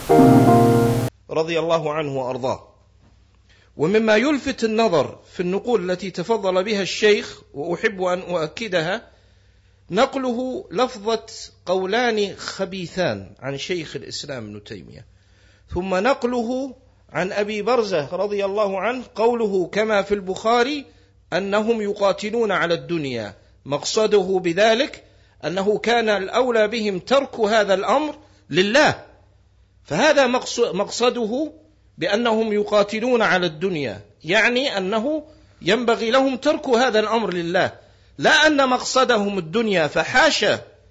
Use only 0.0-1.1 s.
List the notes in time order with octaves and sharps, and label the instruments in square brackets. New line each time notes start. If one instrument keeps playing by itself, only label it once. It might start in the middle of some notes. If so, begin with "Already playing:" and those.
[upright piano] D#3 [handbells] G4 A#4 F5
[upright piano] C3
A#2
C3
[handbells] A#3 F4 A#4 F5